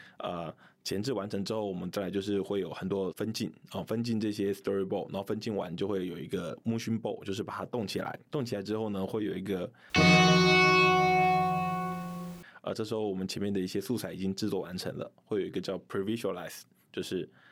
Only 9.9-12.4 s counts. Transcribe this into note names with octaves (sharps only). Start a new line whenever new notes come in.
F2 D#3 F3 F#4 D#5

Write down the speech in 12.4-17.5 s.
呃这时候我们前面的一些素材已经制作完成了，会有一个叫 previsualize，就是